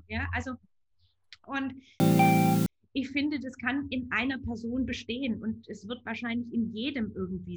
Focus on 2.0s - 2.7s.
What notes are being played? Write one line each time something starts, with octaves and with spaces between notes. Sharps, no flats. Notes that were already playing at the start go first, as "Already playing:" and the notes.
Already playing: A2 E3 G3 C4
G5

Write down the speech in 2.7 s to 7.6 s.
ich finde, das kann in einer Person bestehen und es wird wahrscheinlich in jedem irgendwie